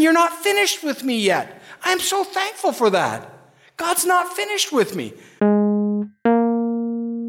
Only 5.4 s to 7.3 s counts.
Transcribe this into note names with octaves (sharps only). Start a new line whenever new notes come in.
G#3
A#3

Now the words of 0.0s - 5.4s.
you're not finished with me yet. I'm so thankful for that. God's not finished with me.